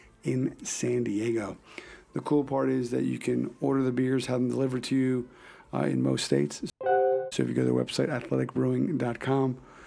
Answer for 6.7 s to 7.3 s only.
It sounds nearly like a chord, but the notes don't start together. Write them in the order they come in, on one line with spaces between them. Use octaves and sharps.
C5 G4 F#5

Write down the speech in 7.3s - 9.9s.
So if you go to their website, athleticbrewing.com,